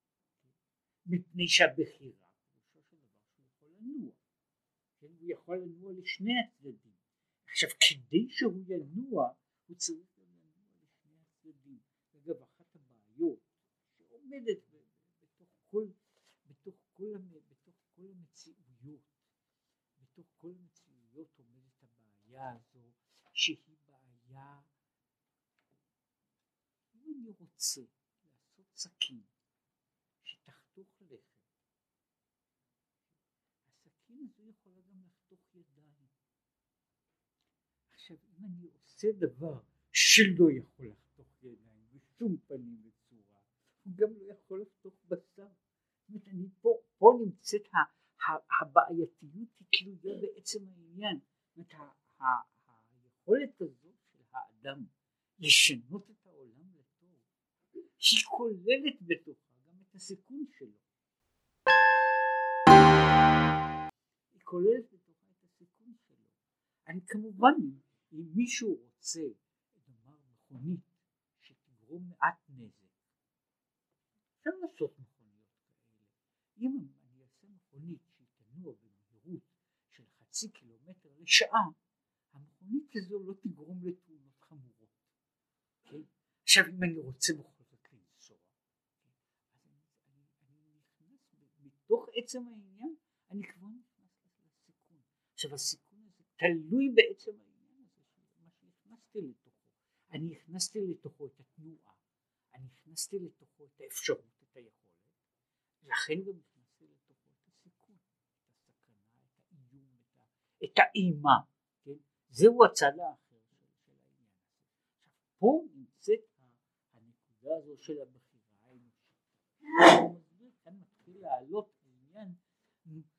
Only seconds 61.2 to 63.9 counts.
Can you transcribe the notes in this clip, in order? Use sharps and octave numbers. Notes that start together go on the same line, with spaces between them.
C5 A5 G#6
D#2 G4 G5 C6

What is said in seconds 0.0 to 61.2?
מפני שהבחירה פירושו של דבר שהוא יכול לנוע. כן? יכול לנוע לשני הצדדים. עכשיו כדי שהוא ינוע הוא צריך גם לנוע לשני הצדדים. אגב אחת הבעיות שעומדת בתוך כל, בתוך כל, בתוך כל המציאויות, בתוך כל המציאויות עומדת הבעיה הזו שהיא בעיה אם אני רוצה לעשות סכין שתחתוך לחם הסכין הזו יכולה גם לחתוך ידיים עכשיו אם אני עושה דבר שלא יכול לחתוך ידיים בשום פנים וצורה, הוא גם לא יכול לחתוך בשר. זאת אומרת, פה, פה נמצאת הבעייתיות היא בעצם העניין. זאת אומרת, היכולת הזו של האדם לשנות את העולם לטוב, היא כוללת בתוכה גם את הסיכון שלו.